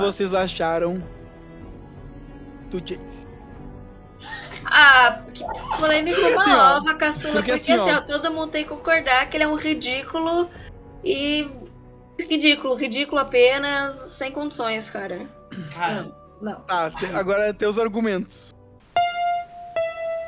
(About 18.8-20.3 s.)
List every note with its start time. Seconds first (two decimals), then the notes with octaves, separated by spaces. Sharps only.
18.96 F5
19.76 E5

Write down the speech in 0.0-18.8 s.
vocês acharam do Jace? Ah, que polêmico uma Assim, ó, ova, caçula. porque Porque, assim, assim, ó, todo mundo tem que concordar que ele é um ridículo e. Ridículo, ridículo apenas, sem condições, cara. Cara, Não. Tá, te- agora tem os argumentos.